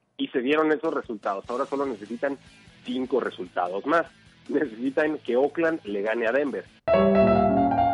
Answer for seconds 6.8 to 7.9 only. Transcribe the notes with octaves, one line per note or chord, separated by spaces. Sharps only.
E5
G3 C#5
E5
A#2
E5
F5
C#4
F5
G5
F5